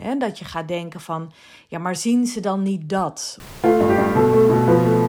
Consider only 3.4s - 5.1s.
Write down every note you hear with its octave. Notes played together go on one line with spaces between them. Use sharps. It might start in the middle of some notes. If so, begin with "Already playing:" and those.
A3 F4
G2
G4
G2
B2 A4
A3
B2
F3 B4
A3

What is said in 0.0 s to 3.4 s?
Hè? Dat je gaat denken van, ja, maar zien ze dan niet dat?